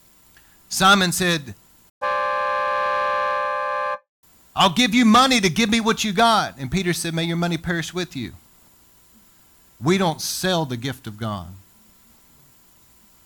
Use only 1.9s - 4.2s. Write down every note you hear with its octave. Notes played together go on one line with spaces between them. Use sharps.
C5 D5 G#5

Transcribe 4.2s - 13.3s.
"I'll give you money to give me what you got," and Peter said, "May your money perish with you." We don't sell the gift of God.